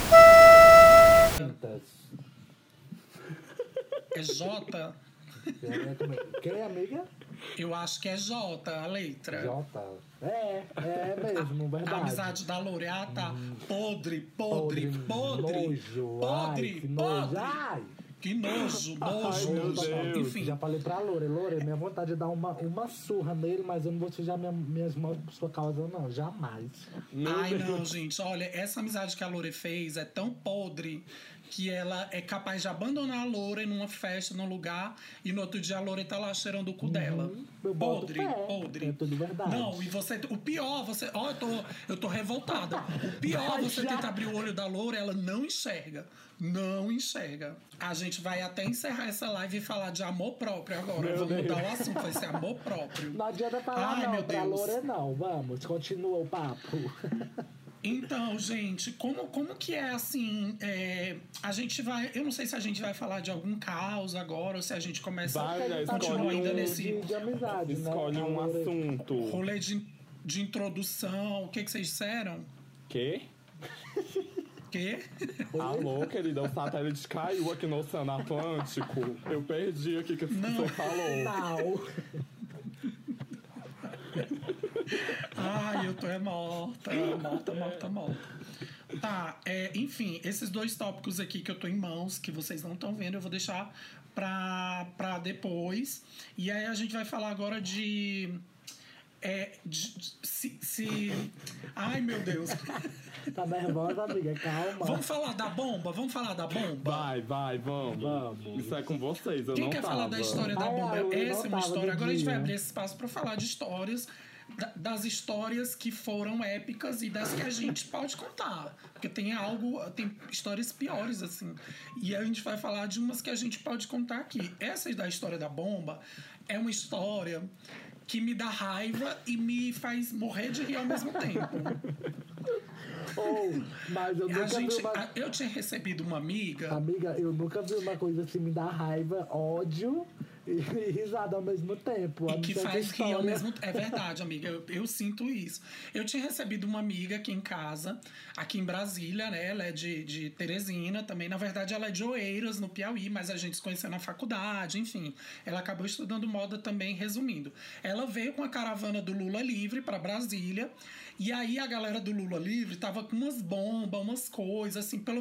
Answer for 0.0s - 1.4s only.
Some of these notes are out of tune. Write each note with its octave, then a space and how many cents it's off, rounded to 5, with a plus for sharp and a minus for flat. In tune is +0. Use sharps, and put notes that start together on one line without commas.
E5 +10